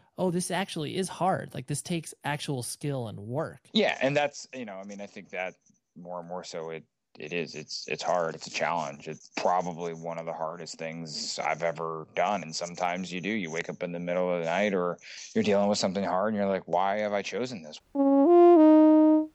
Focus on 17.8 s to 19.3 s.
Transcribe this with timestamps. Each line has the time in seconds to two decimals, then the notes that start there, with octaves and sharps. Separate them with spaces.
17.96 C#4
18.26 F4
18.57 D#4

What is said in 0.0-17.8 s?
oh this actually is hard. Like this takes actual skill and work. Yeah. And that's you know i mean i think that more and more so it it is it's it's hard it's a challenge. It's probably one of the hardest things i've ever done and sometimes you do. You wake up in the middle of the night or you're dealing with something hard and you're like why have i chosen this?